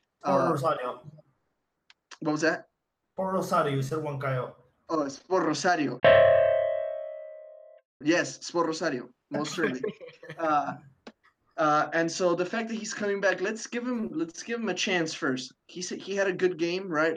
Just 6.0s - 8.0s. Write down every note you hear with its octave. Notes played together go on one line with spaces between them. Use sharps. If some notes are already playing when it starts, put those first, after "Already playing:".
C5 C#5 D#5 E5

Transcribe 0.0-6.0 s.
Sport uh, Rosario. What was that? Sport Rosario. You said Huancayo. Oh, Sport Rosario.